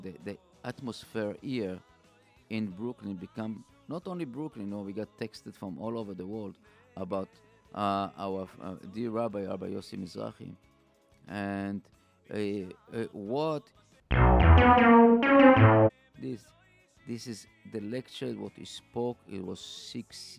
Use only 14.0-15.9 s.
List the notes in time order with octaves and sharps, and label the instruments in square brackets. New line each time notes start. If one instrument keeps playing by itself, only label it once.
[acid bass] B1
E2
B3
A#3
C#4
C4
A2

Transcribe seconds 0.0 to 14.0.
the, the atmosphere here in Brooklyn become not only Brooklyn. You know, we got texted from all over the world about uh, our uh, dear Rabbi Rabbi Yossi Mizrahi, and uh, uh, what